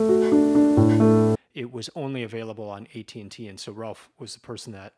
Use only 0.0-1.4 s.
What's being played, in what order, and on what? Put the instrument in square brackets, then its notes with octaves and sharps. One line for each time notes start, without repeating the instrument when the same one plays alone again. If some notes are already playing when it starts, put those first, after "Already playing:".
Already playing: [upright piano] A3
F#4
D4
D4
A2
A3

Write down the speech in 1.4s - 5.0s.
it was only available on AT and T, and so Ralph was the person that